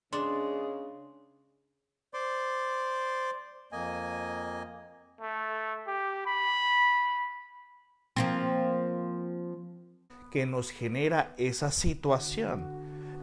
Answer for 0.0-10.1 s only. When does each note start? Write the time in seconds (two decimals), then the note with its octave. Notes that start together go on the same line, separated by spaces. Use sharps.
0.13 C#3 G#3 B3 D4 G#4 C6
2.14 C5 D5 C6 D6
3.72 F2 A#3 D#5 G#5
5.21 A3
5.87 G4
6.26 B5
8.16 F3 A#3 C4